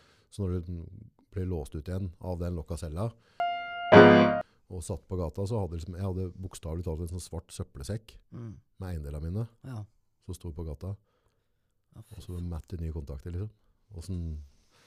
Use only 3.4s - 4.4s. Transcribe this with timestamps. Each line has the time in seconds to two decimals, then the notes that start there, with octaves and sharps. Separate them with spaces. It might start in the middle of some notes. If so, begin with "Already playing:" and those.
Already playing: F5
3.92 G#1 G#2 F3 G#3 B3 D#5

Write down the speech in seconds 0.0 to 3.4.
Så når du blir låst ut igjen av den lokka cella